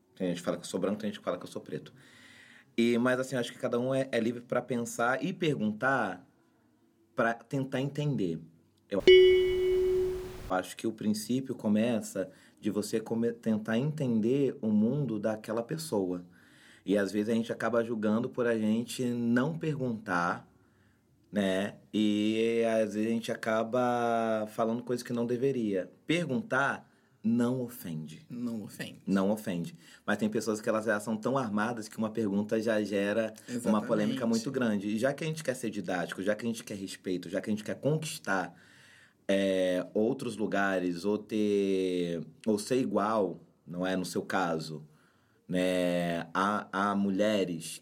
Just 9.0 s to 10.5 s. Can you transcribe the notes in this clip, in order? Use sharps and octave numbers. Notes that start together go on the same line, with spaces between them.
F#4